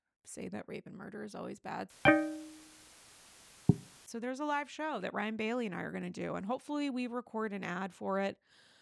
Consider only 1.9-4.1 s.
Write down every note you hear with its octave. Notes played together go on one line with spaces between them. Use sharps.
D#4 D5 G5